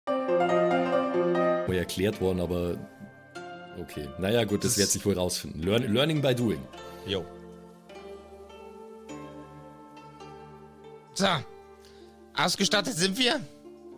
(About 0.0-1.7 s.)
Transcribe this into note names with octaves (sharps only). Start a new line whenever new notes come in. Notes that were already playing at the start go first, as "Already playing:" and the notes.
C4 D5
F3 C5
F5
F3 D#5
C4 F5
C5
C4 D5
F3
C4 D#5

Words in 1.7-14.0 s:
mal erklärt worden, aber okay. Naja, gut, das, Das- wird sich wohl rausfinden. Learn, learning by doing. Jo. So. Ausgestattet sind wir.